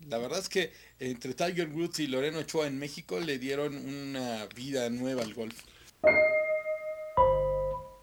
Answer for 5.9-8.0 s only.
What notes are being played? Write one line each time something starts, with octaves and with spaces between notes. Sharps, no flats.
D#5 C7
G1 C5 B5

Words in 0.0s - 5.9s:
La verdad es que entre Tiger Woods y Loreno Ochoa en México le dieron una vida nueva al golf.